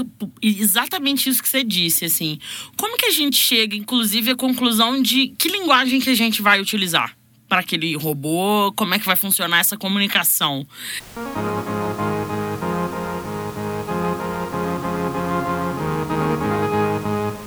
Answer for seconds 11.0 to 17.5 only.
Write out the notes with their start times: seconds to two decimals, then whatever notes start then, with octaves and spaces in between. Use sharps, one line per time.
11.16 A#3
11.25 C#4
11.35 G#2 F3 G#3 D#4
11.45 A#3
11.56 C#4
11.66 G#2 F3 G#3 C#4
11.82 D#4
11.98 G#2 D#3 G#3 F4
12.30 G#2 D#3 G#3 G#4
12.61 F2 F3 G#3 A#4
12.92 F2 F3 G#3 A#4
13.24 G#2 D#3 G#3
13.56 G#2 D#3 G#3
13.88 F2 F3 G#3 G#4
14.04 G#4
14.19 F2 F3 G#3 A#4
14.52 F2 C#3 F3 G#3
14.83 F2 C#3 F3 G#3
15.14 F2 C#3 F3 G#4
15.31 F4
15.46 F2 C#3 F3
15.77 D#2 D#3 G#3
16.10 D#2 D#3 G#3 D#4
16.20 C#4
16.30 A#3
16.40 G#2 D#3 G#3 C#4
16.51 F4
16.63 G#4
16.72 G#2 D#3 G#3
17.04 G#2 G#3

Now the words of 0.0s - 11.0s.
por- exatamente isso que você disse, assim. Como que a gente chega, inclusive, à conclusão de que linguagem que a gente vai utilizar? Para aquele robô, como é que vai funcionar essa comunicação?